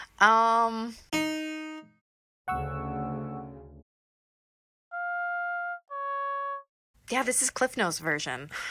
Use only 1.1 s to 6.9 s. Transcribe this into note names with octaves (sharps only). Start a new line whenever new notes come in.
D#4
D2 C#3 F#5 C#6 E6
F5
C#5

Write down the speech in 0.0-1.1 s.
Um,